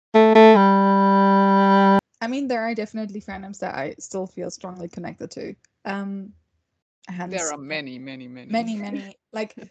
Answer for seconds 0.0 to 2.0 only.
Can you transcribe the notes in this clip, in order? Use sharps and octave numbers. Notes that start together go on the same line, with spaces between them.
A3
A3
G3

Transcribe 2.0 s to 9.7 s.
I mean, there are definitely fandoms that I still feel strongly connected to. Um, and there are many, many, many, many, many. like,